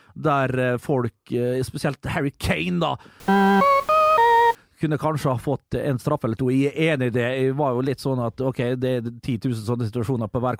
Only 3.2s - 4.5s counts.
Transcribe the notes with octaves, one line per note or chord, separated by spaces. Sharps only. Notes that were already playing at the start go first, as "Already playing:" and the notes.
G3
C#5
D#5
A#4